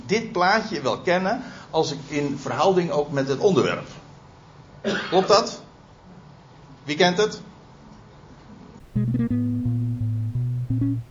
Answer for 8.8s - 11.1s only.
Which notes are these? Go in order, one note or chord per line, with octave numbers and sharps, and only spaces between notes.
B2 G#3
A3
B3
A#3
A2 B3
A#2
A2
B2
A#2 C4
C#4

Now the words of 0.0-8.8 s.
dit plaatje wel kennen, als ik in verhouding ook met het onderwerp. Klopt dat? Wie kent het?